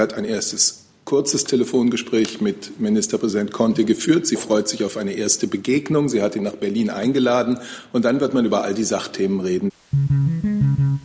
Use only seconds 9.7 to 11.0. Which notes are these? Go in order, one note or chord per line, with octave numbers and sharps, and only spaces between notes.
C#3
C#3
E3
G#3
C#3
C#3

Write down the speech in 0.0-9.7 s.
hat ein erstes kurzes Telefongespräch mit Ministerpräsident Conte geführt. Sie freut sich auf eine erste Begegnung. Sie hat ihn nach Berlin eingeladen. Und dann wird man über all die Sachthemen reden,